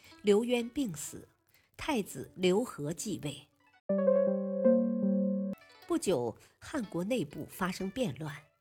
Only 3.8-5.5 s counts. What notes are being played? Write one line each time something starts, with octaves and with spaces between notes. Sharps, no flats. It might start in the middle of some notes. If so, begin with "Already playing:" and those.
G3 D5
C#5
C5
C#5
G3
A#3 C5
G3